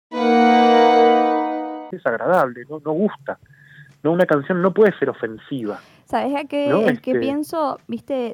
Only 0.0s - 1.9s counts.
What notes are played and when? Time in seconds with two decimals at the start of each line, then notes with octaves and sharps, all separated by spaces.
0.14 A#3 D#4 B4 F#5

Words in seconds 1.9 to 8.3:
desagradable, no, no gusta. No, una canción no puede ser ofensiva. ¿Sabes a qué, No, este- pienso? Viste,